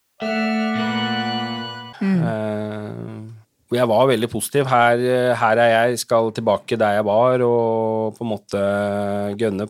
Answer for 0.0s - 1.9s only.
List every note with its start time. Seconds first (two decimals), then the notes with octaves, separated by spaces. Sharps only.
0.22 A3 D5 E5 F#5 F6
0.75 A#2 A#3 B4 F#6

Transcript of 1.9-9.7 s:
Mm. Uh, jeg var veldig positiv. Her, her er jeg, skal tilbake der jeg var, og på en måte gønne